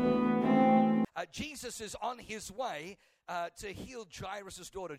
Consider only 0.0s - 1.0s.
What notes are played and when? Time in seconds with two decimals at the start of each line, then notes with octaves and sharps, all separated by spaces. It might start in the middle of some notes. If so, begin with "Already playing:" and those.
Already playing: E3 A3 B3 D4 F#4
0.42 E3 A3 C4 C#4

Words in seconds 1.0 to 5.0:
Uh, Jesus is on his way uh, to heal Jairus' daughter.